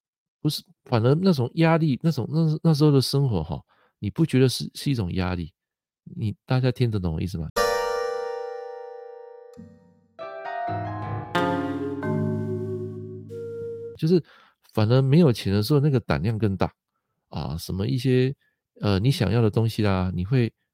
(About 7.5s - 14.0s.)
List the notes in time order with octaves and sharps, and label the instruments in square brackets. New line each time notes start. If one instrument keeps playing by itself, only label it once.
[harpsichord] A#4 B4 D5 F5 G5
[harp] G4 D5 E5
F5 F#5 A#5 C#6 D#6 F6
E1 G#2 D#4 F#4 E6 C7
G#5 C6
G#1 C#2 A2
[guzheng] G2 C#3 [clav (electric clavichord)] F3 [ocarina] G#4
[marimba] G#2 D#3 A3 [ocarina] F#4
[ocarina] A#4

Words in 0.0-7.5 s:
不是，反而那种压力，那种那那时候的生活哈，你不觉得是是一种压力？你大家听得懂我意思吗？